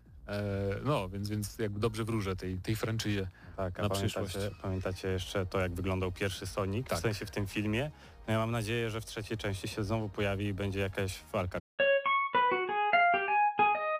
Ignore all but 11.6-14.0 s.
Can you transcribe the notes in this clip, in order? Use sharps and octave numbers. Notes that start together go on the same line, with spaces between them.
C#5
C#6
B4
F#4
G#4
F5
G4
G#5
G#4
D#5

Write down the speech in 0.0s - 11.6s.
E, no, więc, więc jakby dobrze wróżę tej, tej franczyzie. tak, a Na pamiętacie, przyszłość. pamiętacie jeszcze to, jak wyglądał pierwszy Sonic, Tak. w sensie w tym filmie. No ja mam nadzieję, że w trzeciej części się znowu pojawi i będzie jakaś walka